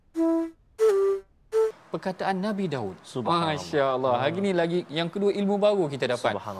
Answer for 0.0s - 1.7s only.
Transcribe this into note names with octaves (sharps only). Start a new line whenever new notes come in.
E4
A4
G4
A4